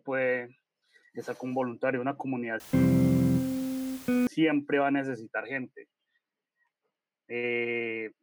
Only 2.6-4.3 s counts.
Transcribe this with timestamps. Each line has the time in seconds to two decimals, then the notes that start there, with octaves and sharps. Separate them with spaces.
2.73 F2 C3 E3 G3 C4
4.08 B3